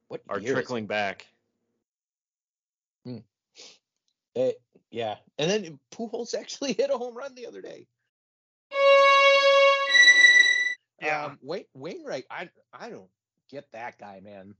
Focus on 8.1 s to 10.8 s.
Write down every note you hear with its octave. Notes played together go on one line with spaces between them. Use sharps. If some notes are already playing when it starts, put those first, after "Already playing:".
C#5
B6